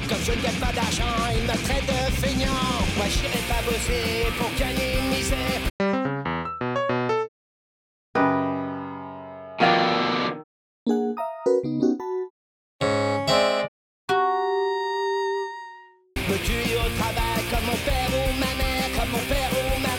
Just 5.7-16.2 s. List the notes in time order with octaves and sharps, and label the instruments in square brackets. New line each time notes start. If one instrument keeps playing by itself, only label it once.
[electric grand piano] G3
C4
C#3
E2
E6
B2
C#5
B2
A4
[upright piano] F#2 C#3 [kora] G4 B4 D#5
[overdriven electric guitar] B2 D3 [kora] D#3 D5 [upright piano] F3 F5 E6
[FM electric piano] A#3 D4 G#4 F#5
E5 F5 A#5 D#6
C#4 F#4 A#4 B4
C#3 B3 D#4
B3 C#4 D#4 F#4 G4
F#4 A5 B5
[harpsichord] G#2 [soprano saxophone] C#4
[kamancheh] G#3 D5 [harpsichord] C4 E5
[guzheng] F#4 [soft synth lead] G4 [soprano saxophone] A#5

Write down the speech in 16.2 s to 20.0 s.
Me tuer au travail comme mon père ou ma mère, comme mon père ou ma